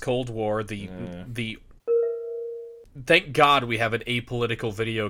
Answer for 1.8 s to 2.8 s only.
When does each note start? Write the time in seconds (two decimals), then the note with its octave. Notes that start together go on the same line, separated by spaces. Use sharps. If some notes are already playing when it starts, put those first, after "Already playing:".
1.88 A#4
1.95 B4
2.03 E5